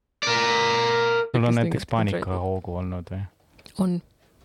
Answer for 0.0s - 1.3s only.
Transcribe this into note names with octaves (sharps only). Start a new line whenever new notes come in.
A#4 D5